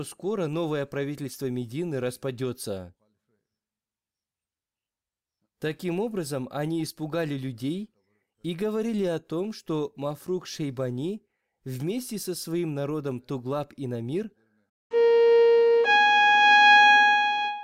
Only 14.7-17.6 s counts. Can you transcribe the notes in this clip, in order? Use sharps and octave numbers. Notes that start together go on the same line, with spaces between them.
A#4
G#5